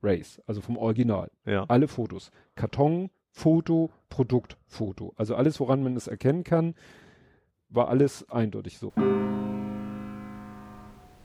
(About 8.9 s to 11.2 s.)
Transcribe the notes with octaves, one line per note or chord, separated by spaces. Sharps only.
G#2 C3